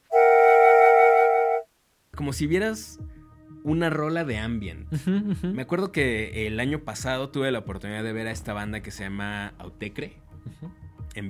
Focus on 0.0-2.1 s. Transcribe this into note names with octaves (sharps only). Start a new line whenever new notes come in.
A#4 E5 F#5 G5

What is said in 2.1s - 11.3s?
como si vieras una rola de ambient. Me acuerdo que el año pasado tuve la oportunidad de ver a esta banda que se llama Autecre en